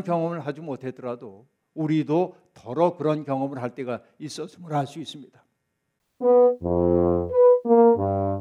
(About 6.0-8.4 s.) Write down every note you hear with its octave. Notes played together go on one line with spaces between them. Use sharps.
B3
F2
B4
A#3
G2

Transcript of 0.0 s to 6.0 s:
경험을 하지 못했더라도 우리도 더러 그런 경험을 할 때가 있었음을 알수 있습니다.